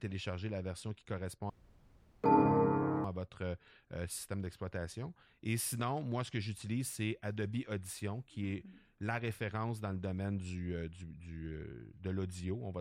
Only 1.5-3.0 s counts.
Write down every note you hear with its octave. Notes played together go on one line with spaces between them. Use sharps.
F2 G#2 C#3 A#4 A5